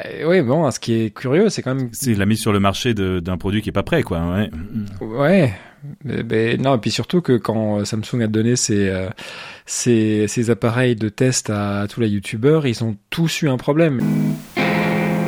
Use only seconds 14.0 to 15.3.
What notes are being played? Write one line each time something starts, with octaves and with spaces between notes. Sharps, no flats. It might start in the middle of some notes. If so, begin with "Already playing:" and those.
Already playing: D#3 G#3 B3 E4
E3 G#3 C4 F4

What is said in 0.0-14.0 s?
oui, bon, ce qui est curieux, c'est quand même C'est la mise sur le marché de- d'un produit qui est pas prêt, quoi. Ouais. Ouais. Mais, mais non, et puis surtout que quand euh, Samsung a donné ses, euh, ses, ses appareils de test à tous les youtubeurs, ils ont tous eu un problème.